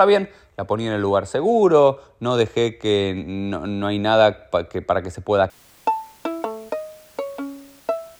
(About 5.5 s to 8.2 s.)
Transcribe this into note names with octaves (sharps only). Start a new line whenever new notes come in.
A5
E4
A3
D#5
C#5
C#4
E5